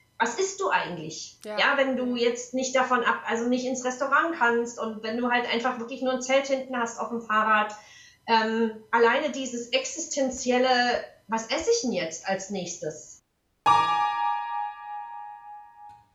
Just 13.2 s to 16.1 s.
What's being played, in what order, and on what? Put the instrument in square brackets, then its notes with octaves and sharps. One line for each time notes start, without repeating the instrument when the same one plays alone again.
[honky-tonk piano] G#5 A#5 D6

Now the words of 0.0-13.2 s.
was isst du eigentlich? Ja. ja, wenn du jetzt nicht davon ab, also nicht ins Restaurant kannst und wenn du halt einfach wirklich nur ein Zelt hinten hast auf dem Fahrrad. Ähm, alleine dieses existenzielle was esse ich denn jetzt als nächstes?